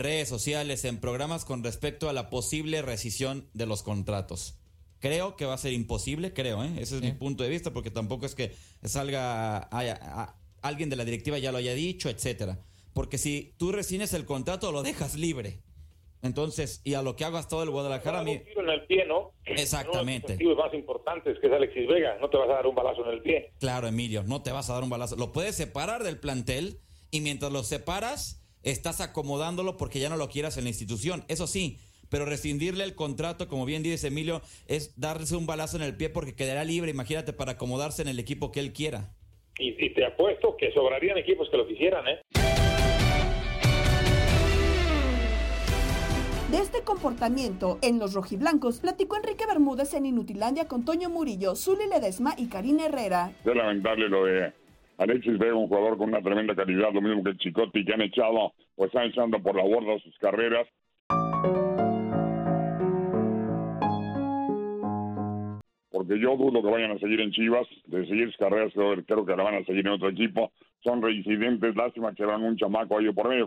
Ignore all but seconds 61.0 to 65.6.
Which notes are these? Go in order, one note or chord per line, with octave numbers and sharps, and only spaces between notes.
A1 D6
C#6
F#3 C#5
D5
A2 F5
A1
A1
F#3
A2
A1
G#2 G#5
C#4
G#3
G#2
G#2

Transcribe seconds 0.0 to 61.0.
redes sociales, en programas con respecto a la posible rescisión de los contratos. Creo que va a ser imposible, creo, ¿eh? ese es mi punto de vista, porque tampoco es que salga a- a- alguien de la directiva ya lo haya dicho, etcétera. Porque si tú rescines el contrato, lo dejas libre. Entonces, y a lo que hago hasta todo el Guadalajara, a mí, Un tiro en el pie, ¿no? Exactamente. Uno de los objetivos más importantes que es Alexis Vega. No te vas a dar un balazo en el pie. Claro, Emilio, no te vas a dar un balazo. Lo puedes separar del plantel y mientras lo separas, estás acomodándolo porque ya no lo quieras en la institución. Eso sí, pero rescindirle el contrato, como bien dice Emilio, es darse un balazo en el pie porque quedará libre, imagínate, para acomodarse en el equipo que él quiera. Y, y te apuesto que sobrarían equipos que lo quisieran, ¿eh? De este comportamiento en los rojiblancos platicó Enrique Bermúdez en Inutilandia con Toño Murillo, Zuli Ledesma y Karina Herrera. Es lamentable lo de Alexis Vega, un jugador con una tremenda calidad, lo mismo que el Chicote, y que han echado, pues están echando por la borda sus carreras,